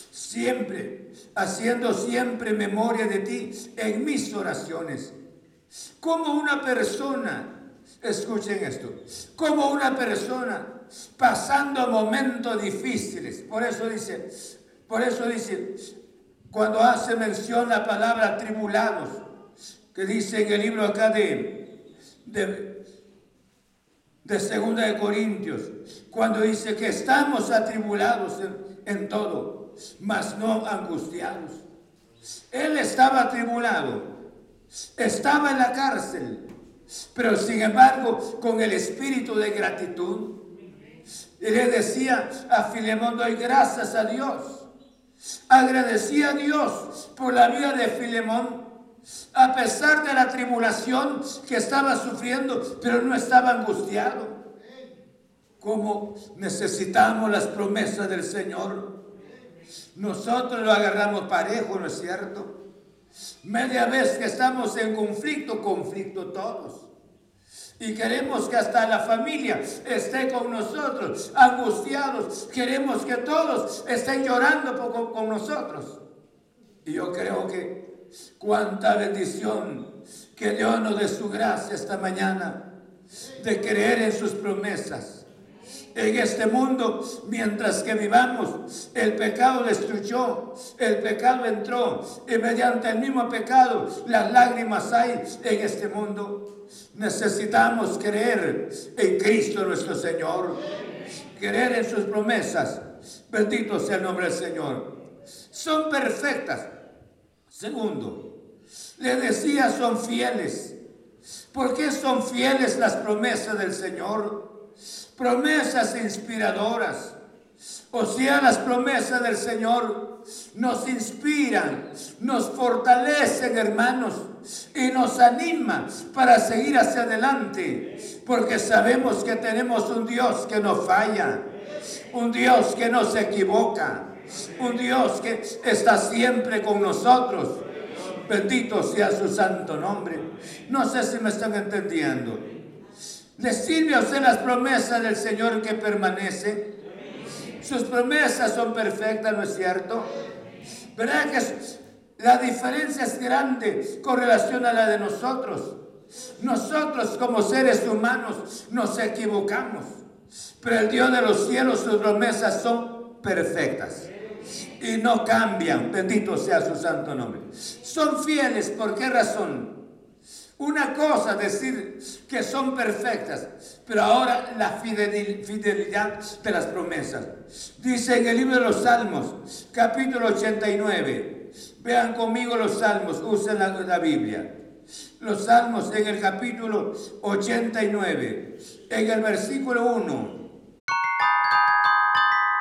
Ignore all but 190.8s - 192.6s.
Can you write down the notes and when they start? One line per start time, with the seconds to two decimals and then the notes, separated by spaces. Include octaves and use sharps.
190.88 A#5 C#6 F#6 C#7
191.04 C7
191.20 G#5 B5 D#6 G6 A6
191.44 G#6
191.51 G#5 B5 D#6 G6
191.68 G#6
191.84 C6 D#6 G6
192.15 C6 D#6 G6 A6
192.32 B6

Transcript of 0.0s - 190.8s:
siempre haciendo siempre memoria de ti en mis oraciones. Como una persona, escuchen esto, como una persona pasando momentos difíciles. Por eso dice, por eso dice, cuando hace mención la palabra tribulados, que dice en el libro acá de, de, Segunda de Corintios, cuando dice que estamos atribulados en todo mas no angustiados. Él estaba atribulado, estaba en la cárcel, pero sin embargo con el espíritu de gratitud. Y le decía a Filemón, doy gracias a Dios. Agradecía a Dios por la vida de Filemón, a pesar de la tribulación que estaba sufriendo, pero no estaba angustiado. Como necesitamos las promesas del Señor. Nosotros lo agarramos parejo, ¿no es cierto? Media vez que estamos en conflicto, conflicto todos. Y queremos que hasta la familia esté con nosotros, angustiados. Queremos que todos estén llorando con, con nosotros. Y yo creo que cuánta bendición que Dios nos dé su gracia esta mañana de creer en sus promesas en este mundo, mientras que vivamos, el pecado destruyó, el pecado entró, y mediante el mismo pecado las lágrimas hay en este mundo. Necesitamos creer en Cristo nuestro Señor, creer en sus promesas. Bendito sea el nombre del Señor. Son perfectas. Segundo, le decía, son fieles. ¿Por qué son fieles las promesas del Señor? Promesas inspiradoras. O sea, las promesas del Señor nos inspiran, nos fortalecen, hermanos, y nos animan para seguir hacia adelante, porque sabemos que tenemos un Dios que no falla, un Dios que no se equivoca, un Dios que está siempre con nosotros. Bendito sea su santo nombre. No sé si me están entendiendo. ¿Le sirve a usted las promesas del Señor que permanece? Sus promesas son perfectas, ¿no es cierto? ¿Verdad que la diferencia es grande con relación a la de nosotros? Nosotros como seres humanos nos equivocamos, pero el Dios de los cielos, sus promesas son perfectas y no cambian. Bendito sea su santo nombre. Son fieles, ¿por qué razón? Una cosa decir que son perfectas, pero ahora la fidelidad de las promesas. Dice en el libro de los Salmos, capítulo 89. Vean conmigo los Salmos, usen la, la Biblia. Los Salmos en el capítulo 89, en el versículo 1